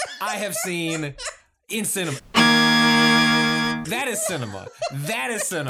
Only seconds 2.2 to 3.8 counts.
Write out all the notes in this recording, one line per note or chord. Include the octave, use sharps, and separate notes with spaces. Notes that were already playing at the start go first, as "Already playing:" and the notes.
D#3 A#3 D6 G#6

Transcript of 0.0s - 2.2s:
I have seen in cinema.